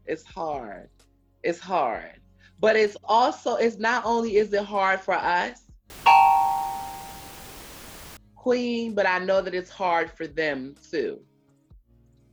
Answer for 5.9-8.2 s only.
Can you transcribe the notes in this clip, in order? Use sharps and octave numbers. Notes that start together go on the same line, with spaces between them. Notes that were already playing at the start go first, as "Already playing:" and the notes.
G5 A5 A#5 C#6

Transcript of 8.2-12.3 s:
Queen, but I know that it's hard for them too.